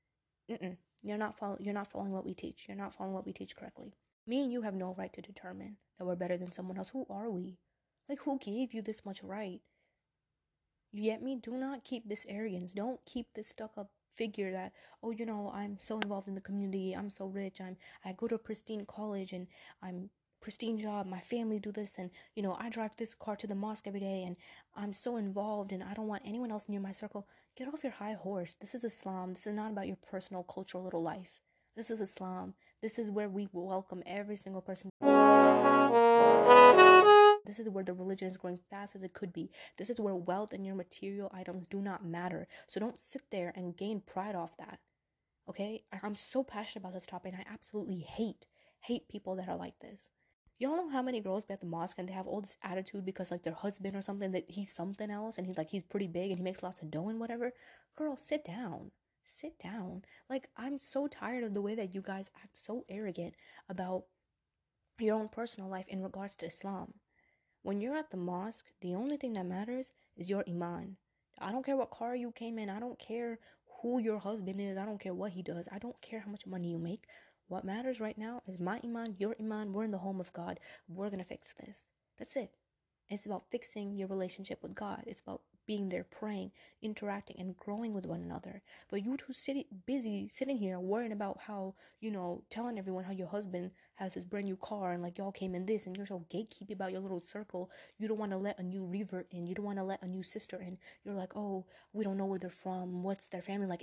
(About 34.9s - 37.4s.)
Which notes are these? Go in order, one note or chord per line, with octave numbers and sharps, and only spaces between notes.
B2 G#3 C#4
C#4
A#3
E2 C#3 G#3
B3
F#4
G#4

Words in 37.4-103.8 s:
This is where the religion is growing fast as it could be. This is where wealth and your material items do not matter. So don't sit there and gain pride off that. Okay? I'm so passionate about this topic and I absolutely hate, hate people that are like this. Y'all know how many girls be at the mosque and they have all this attitude because like their husband or something that he's something else and he's like he's pretty big and he makes lots of dough and whatever. Girl, sit down sit down. Like, I'm so tired of the way that you guys act so arrogant about your own personal life in regards to Islam. When you're at the mosque, the only thing that matters is your iman. I don't care what car you came in. I don't care who your husband is. I don't care what he does. I don't care how much money you make. What matters right now is my iman, your iman. We're in the home of God. We're going to fix this. That's it. It's about fixing your relationship with God. It's about being there, praying, interacting, and growing with one another. But you two sitting busy sitting here worrying about how you know telling everyone how your husband has his brand new car and like y'all came in this and you're so gatekeepy about your little circle. You don't want to let a new revert in. You don't want to let a new sister in. You're like, oh, we don't know where they're from. What's their family like?